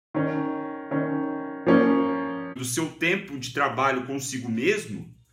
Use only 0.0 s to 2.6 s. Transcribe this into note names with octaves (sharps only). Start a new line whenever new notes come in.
D#3 C#4
D#3 C#4
F3 A#3 C#4